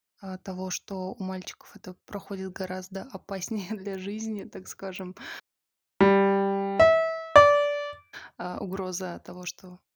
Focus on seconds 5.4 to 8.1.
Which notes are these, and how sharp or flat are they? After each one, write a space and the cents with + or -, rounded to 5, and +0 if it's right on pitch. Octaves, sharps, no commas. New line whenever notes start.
G3 +5
E5 -25
D5 -20